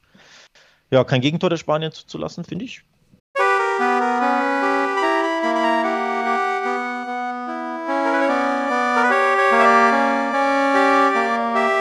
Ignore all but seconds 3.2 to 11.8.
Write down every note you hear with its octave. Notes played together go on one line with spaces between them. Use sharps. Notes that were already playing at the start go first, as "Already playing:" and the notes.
C#5
G4 B4
A#4
B3 B4
A#4
C#4 B4
G4
B5
E4 A#5
B5
A#3 B5
B5
A#5
G4 F#5
G4
B3
B3
E4
C#4
A#4
B4
C#5
B3 D5
B3
A#4
B4
G4 C#5
C#5
A#3
E5
D5
C#4
C#4
G4
A#3
G4 E5